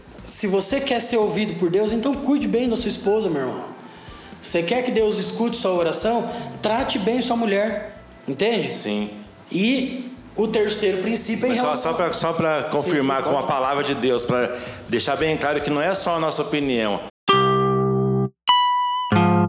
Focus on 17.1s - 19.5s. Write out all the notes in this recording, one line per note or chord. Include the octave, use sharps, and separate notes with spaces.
C2 G4
B5
G#2 F3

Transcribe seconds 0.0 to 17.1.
Se você quer ser ouvido por Deus, então cuide bem da sua esposa, meu irmão. Você quer que Deus escute sua oração? Trate bem sua mulher. Entende? Sim. E o terceiro princípio é em Mas só, relação... só para só pra confirmar sim, com a palavra de Deus, para deixar bem claro que não é só a nossa opinião.